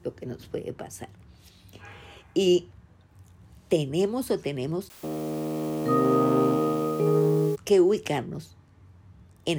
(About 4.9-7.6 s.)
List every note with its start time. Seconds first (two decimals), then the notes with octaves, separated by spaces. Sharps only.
5.03 D#2
5.86 C3 A#4 D#6
7.00 D#3 G#4